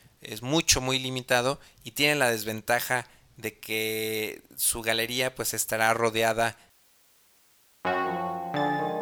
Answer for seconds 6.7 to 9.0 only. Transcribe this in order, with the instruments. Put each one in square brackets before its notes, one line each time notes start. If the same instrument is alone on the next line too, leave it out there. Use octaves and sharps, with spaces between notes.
[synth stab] F#2 F#4 [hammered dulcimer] G5
[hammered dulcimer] F3
[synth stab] D3 A6 [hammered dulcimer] G#4
[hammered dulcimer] D#3 G#3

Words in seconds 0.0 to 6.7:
es mucho muy limitado y tiene la desventaja de que su galería pues estará rodeada